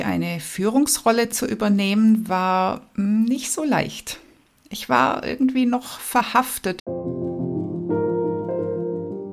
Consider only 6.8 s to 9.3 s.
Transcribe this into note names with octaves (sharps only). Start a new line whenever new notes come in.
F2 C5
C3 F3
F2
C3 F3
G#2
F3
G#2 A#4
F3
G#2
F3
C5
G#2 A#4
F3
G2
G3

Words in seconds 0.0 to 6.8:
eine Führungsrolle zu übernehmen, war hm, nicht so leicht. Ich war irgendwie noch verhaftet